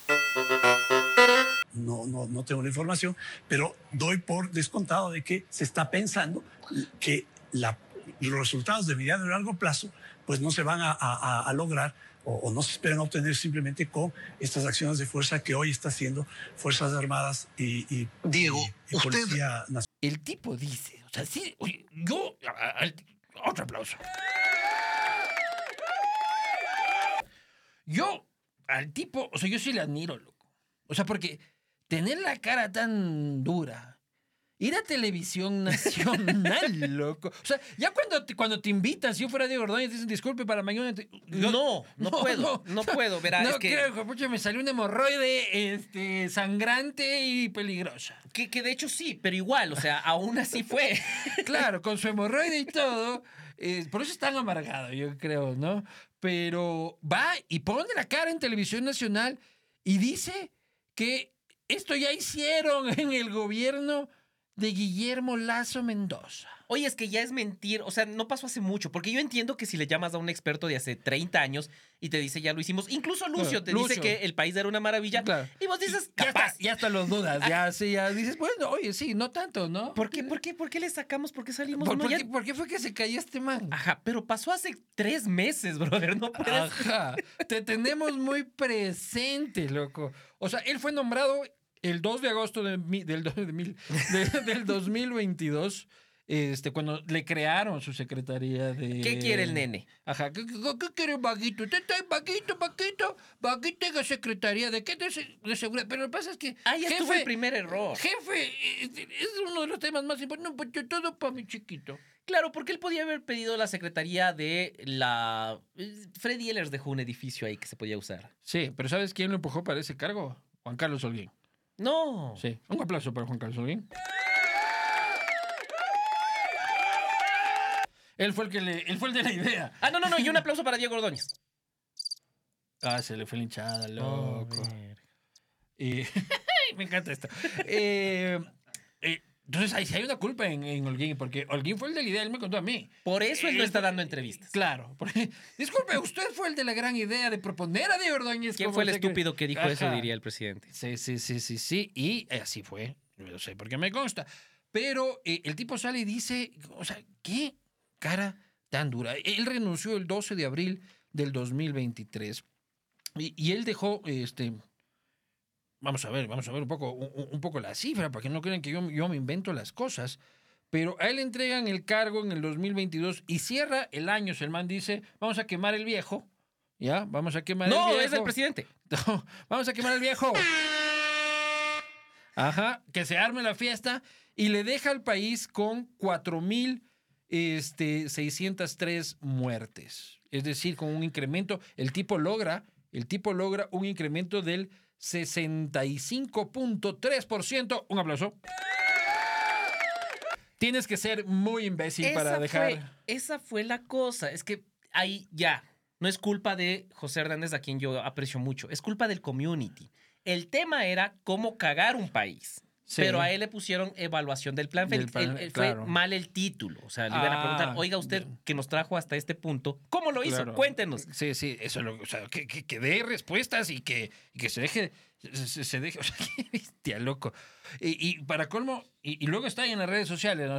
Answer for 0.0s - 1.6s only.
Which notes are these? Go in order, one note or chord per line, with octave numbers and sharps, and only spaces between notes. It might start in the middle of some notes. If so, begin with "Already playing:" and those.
D3 F6 B6 E7
C3
C3
B2 F6 B6 E7
C3
B3 F6 B6 E7
B3
C4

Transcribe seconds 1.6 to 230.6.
No, no, no tengo la información, pero doy por descontado de que se está pensando que los resultados de mediano y largo plazo pues no se van a lograr o, o no se esperan obtener simplemente con estas acciones de fuerza que hoy está haciendo Fuerzas Armadas y, y, Diego, y- y usted- Policía Nacional. El tipo dice, o sea, sí, oye, yo, a- a- al- otro aplauso. Yo, al tipo, o sea, yo sí le admiro, loco. O sea, porque tener la cara tan dura, ir a televisión nacional, loco. O sea, ya cuando te, cuando te invitan, si yo fuera Diego Ordóñez, dicen disculpe para mañana. te- yo- No, no puedo, no puedo, verá, no es que- creo, me salió una hemorroide este, sangrante y peligrosa. Que, que de hecho sí, pero igual, o sea, aún así fue. Claro, con su hemorroide y todo. eh, por eso es tan amargado, yo creo, ¿no? Pero va y pone la cara en televisión nacional y dice que esto ya hicieron en el gobierno de Guillermo Lazo Mendoza. Oye, es que ya es mentir, o sea, no pasó hace mucho, porque yo entiendo que si le llamas a un experto de hace 30 años y te dice ya lo hicimos, incluso Lucio te Lucio. dice que el país era una maravilla, Claro. y vos dices, Ya capaz. hasta, ya hasta los dudas, ya, sí, ya dices, bueno, oye, sí, no tanto, ¿no? ¿Por qué, por, qué, ¿Por qué le sacamos? ¿Por qué salimos? ¿Por, No, por ya- qué, por qué fue que se cayó este man? Ajá, pero pasó hace tres meses, brother, no puedes... Ajá. Te tenemos muy presente, loco. O sea, él fue nombrado el 2 de agosto de mi- del, de mil- de- del 2022, este, cuando le crearon su secretaría de... ¿Qué quiere el nene? Ajá. ¿Qué, quiere Vaguito? ¿Usted está en Vaguito, Vaguito? Vaguito tenga secretaría. ¿De qué? De, de seguridad. Pero lo que pasa es que... Estuvo jefe- el primer error. Jefe, es, uno de los temas más importantes. No, pues yo todo para mi chiquito. Claro, porque él podía haber pedido la secretaría de la... Freddy Ehlers dejó un edificio ahí que se podía usar. Sí, pero ¿sabes quién lo empujó para ese cargo? Juan Carlos Holguín. No. Sí, un aplauso para Juan Carlos Holguín. Él fue el que le, él fue el de la idea. Ah, no, no, no, y un aplauso para Diego Ordóñez. Ah, se le fue la hinchada, loco. Y- me encanta esto. Eh, eh, entonces, ahí sí hay una culpa en, en Holguín, porque Holguín fue el de la idea, él me contó a mí. Por eso él no Él está dando entrevistas. Claro, porque, disculpe, usted fue el de la gran idea de proponer a Diego Ordóñez. ¿Quién fue el estúpido que dijo eso? Diría el presidente. Sí, sí, sí, sí, sí. Y así fue. Lo sé porque me consta. Pero eh, el tipo sale y dice, o sea, qué cara tan dura. Él renunció el 12 de abril del 2023 y, y él dejó, este, vamos a ver, vamos a ver un poco, un, un poco la cifra, para que no crean que yo, yo me invento las cosas. Pero a él le entregan el cargo en el 2022 y cierra el año. El man dice, vamos a quemar el viejo. ¿Ya? Vamos a quemar el No, viejo. es el presidente. No, vamos a quemar al viejo. Ajá, que se arme la fiesta y le deja al país con 4.000 este, 603 muertes. Es decir, con un incremento, el tipo logra, el tipo logra un incremento del 65.3%. Un aplauso. Tienes que ser muy imbécil para dejar. Fue, esa fue la cosa. Es que ahí ya. No es culpa de José Hernández, a quien yo aprecio mucho. Es culpa del community. El tema era cómo cagar un país. Sí. Pero a él le pusieron evaluación del plan. Del claro. Fue mal el título. O sea, le iban a Ah, preguntar, oiga, usted que nos trajo hasta este punto, ¿cómo lo hizo? Claro. Cuéntenos. Sí, sí, eso es lo o sea, que, que, que dé respuestas y que, y que se deje, se, se- se deje, o sea, qué bestia, loco. Y, y para colmo, y, y luego está ahí en las redes sociales, ¿no?